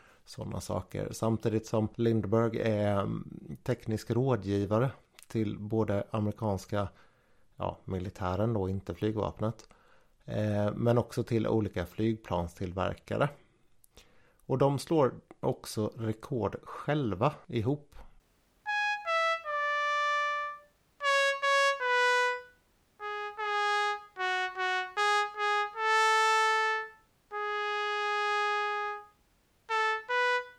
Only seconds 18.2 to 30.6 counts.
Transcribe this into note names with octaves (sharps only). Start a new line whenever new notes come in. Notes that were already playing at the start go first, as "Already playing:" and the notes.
G#5
E5
D5
C#5
C#5
B4
G#4
G#4
F#4
F#4
G#4
G#4
A4
G#4
A4
B4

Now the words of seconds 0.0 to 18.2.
sådana saker. Samtidigt som Lindberg är teknisk rådgivare till både amerikanska ja, militären då, inte flygvapnet. Eh, men också till olika flygplanstillverkare. Och de slår också rekord själva ihop